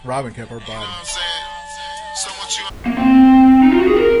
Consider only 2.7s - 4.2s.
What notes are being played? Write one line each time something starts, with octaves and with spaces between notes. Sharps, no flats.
A#3
C4
D#4
F4
F#4
G#4
A#4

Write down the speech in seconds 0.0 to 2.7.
Robin kept her body. So